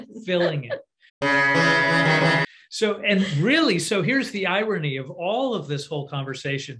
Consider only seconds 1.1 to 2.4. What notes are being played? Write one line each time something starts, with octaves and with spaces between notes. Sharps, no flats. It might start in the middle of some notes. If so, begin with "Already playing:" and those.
C#3
C#3 E3
C#3 E3
D#3 F#3
C#3 E3